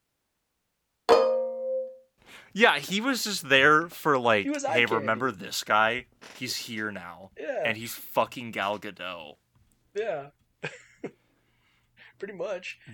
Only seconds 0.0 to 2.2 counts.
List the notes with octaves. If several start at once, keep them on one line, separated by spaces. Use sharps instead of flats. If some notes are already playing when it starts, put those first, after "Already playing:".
A#3 B4 C5 D#5